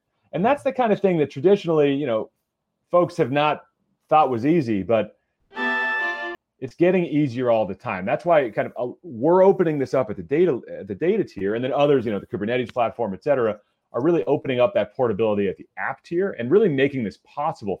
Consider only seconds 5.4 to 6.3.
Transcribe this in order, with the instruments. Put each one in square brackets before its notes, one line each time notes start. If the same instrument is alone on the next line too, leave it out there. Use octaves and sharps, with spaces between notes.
[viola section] B3 G4 E5 [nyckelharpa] A5
[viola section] F4 D5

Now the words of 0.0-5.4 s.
And that's the kind of thing that traditionally, you know, folks have not thought was easy, but